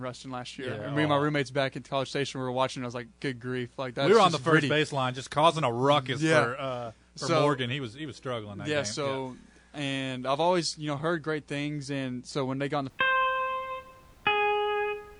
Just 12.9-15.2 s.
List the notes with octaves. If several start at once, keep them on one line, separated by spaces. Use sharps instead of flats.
C5
G#4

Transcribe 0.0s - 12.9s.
Ruston last year. Yeah. And me and my roommates back in College Station we were watching. I was like, "Good grief!" Like that. we were on the first baseline just causing a ruckus Yeah. for uh, for So- Morgan. He was he was struggling that yeah. game. So, and I've always you know heard great things, and so when they got on the